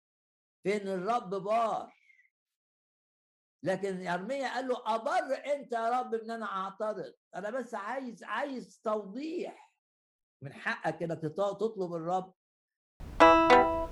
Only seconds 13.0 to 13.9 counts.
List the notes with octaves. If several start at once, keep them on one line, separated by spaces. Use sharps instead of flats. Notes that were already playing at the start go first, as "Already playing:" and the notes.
E3 E4
G3 B3